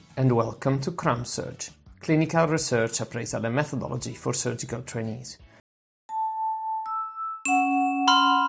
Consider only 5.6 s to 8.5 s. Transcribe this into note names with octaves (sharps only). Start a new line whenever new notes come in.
A5
E6
C#4 F#5 E7
B5 C6 F6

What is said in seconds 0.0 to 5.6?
and welcome to CRAMSurg, Clinical Research Appraisal and Methodology for Surgical Trainees,